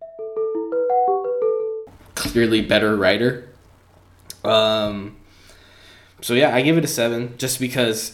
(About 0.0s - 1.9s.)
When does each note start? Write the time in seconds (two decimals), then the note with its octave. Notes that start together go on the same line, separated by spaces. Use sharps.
0.02 E5
0.19 A4
0.37 A4
0.55 E4
0.72 B4
0.90 F#5
1.08 G4
1.24 B4
1.42 A4
1.60 A4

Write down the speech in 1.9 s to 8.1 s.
clearly better writer. Um, so yeah, I give it a seven just because